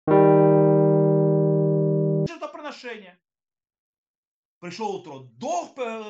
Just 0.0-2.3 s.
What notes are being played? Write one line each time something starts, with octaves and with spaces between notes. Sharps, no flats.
D#3 G3